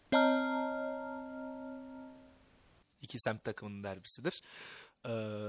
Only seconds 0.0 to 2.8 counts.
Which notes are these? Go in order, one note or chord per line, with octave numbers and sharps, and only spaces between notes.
C4 C#5 D#5 A5 A#5 F6